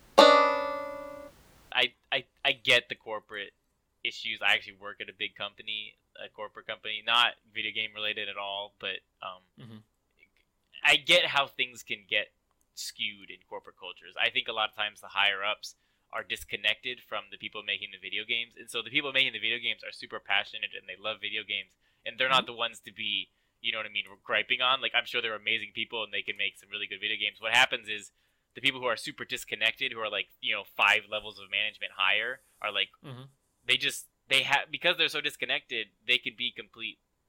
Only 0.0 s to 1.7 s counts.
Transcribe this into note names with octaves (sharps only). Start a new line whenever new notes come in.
C#4 D4 B4 D#5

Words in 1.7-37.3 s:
I, I I get the corporate issues. I actually work at a big company, a corporate company, not video game related at all, but um, Mhm. I get how things can get skewed in corporate cultures. I think a lot of times the higher ups are disconnected from the people making the video games, and so the people making the video games are super passionate and they love video games, and they're not the ones to be, you know what I mean, griping on. Like I'm sure they're amazing people and they can make some really good video games. What happens is the people who are super disconnected, who are like you know five levels of management higher, are like Mhm. they just they have because they're so disconnected, they could be complete.